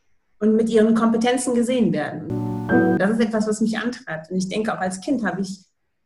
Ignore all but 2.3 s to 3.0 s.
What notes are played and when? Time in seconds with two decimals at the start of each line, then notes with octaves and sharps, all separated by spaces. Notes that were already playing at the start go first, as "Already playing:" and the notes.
Already playing: A#2 F#3 D4
2.69 A2 F#3 B3 E4 G6